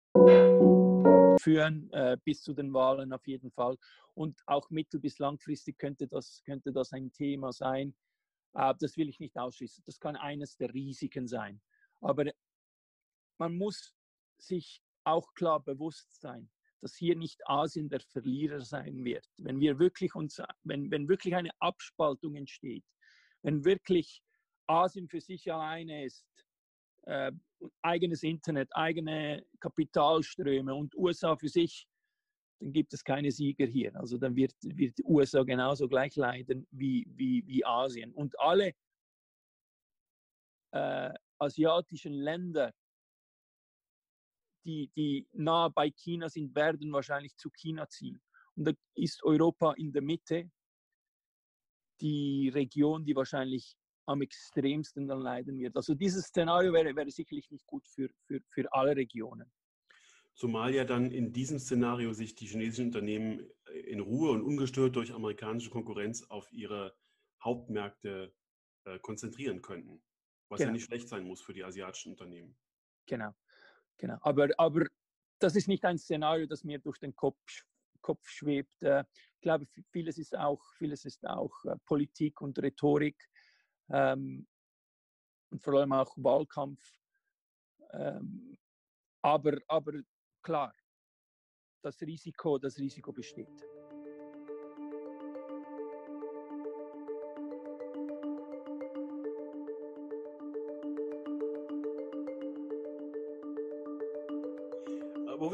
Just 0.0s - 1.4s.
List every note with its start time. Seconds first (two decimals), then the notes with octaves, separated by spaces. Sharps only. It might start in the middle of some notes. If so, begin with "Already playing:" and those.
0.15 F#3 B4
0.60 F#3
1.05 C#4 A#4